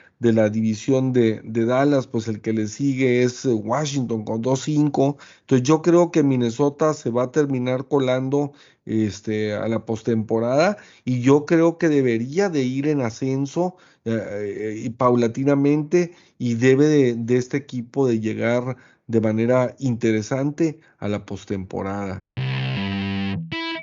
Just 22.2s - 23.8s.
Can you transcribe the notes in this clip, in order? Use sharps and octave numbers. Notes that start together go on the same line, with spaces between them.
C2
G2
E4